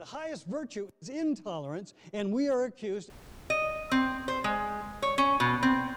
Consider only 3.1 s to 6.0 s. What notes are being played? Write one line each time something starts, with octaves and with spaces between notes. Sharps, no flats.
D#5
C4
C5
G#3
C#5
C#4
B2
C4